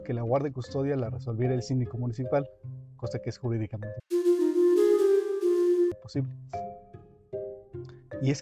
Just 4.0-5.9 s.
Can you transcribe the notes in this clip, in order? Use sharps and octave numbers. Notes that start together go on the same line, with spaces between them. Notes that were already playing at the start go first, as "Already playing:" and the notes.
F4
F4
D#4
F4
G#4
G4
F4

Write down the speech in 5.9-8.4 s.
imposible. Y es